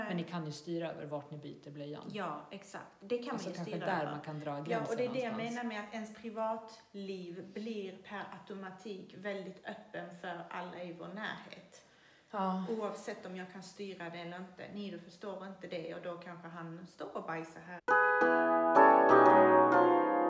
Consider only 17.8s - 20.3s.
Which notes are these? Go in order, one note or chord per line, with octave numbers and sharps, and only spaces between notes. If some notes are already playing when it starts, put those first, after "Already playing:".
G#4 B4
E3 B3
G3 C#4 A4 C#5
B2 D#4 G4 G#5
F#3 G#3
F3 F4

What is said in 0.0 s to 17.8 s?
men ni kan ju styra över vart ni byter blöjan. Ja, exakt. Det kan alltså man ju kanske styra där över. man kan dra gränsen Ja, och det är det jag någonstans. menar med att ens privatliv blir per automatik väldigt öppen för alla i vår närhet. Ja. Oavsett om jag kan styra det eller inte. Nido förstår inte det och då kanske han står och bajsar här.